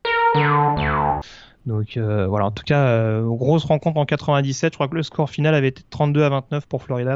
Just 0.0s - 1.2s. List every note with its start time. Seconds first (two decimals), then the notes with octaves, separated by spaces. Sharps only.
0.05 A#4
0.35 D3
0.77 D2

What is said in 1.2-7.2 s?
Donc voilà, en tout cas, grosse rencontre en 97. Je crois que le score final avait été 32 à 29 pour Florida.